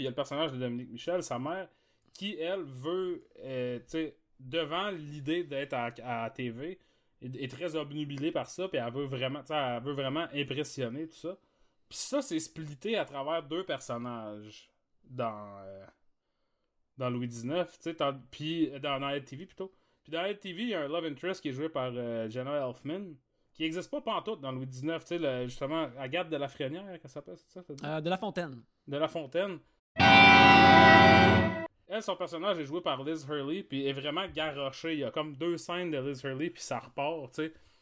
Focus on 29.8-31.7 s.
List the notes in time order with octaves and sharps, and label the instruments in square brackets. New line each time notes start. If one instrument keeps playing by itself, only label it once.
[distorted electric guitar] F#2 A2 [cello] E4 E5 [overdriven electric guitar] G4 [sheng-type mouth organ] F#5